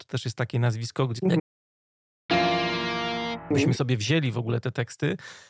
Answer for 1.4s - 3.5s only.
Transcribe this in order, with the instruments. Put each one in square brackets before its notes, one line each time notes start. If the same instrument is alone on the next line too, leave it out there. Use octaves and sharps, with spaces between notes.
[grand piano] A#1 F#2 E3 [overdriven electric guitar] A#3 [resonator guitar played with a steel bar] F4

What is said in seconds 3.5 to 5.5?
jakbyśmy sobie wzięli w ogóle te teksty,